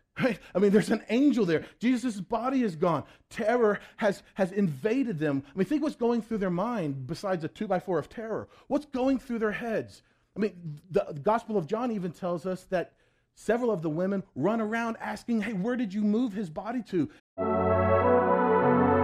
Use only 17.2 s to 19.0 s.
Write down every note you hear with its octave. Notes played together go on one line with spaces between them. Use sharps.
F#2 F#3 A3 E5
C#5
F#2 F#3 B3 B4
A4
F#2 C#3 F#3 B3 A4